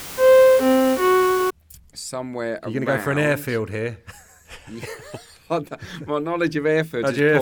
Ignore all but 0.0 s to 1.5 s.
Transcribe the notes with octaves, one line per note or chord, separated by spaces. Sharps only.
C5
C4
F#4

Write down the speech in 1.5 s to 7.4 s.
somewhere. You're going to go for an airfield here. My knowledge of airfields How's is your poor.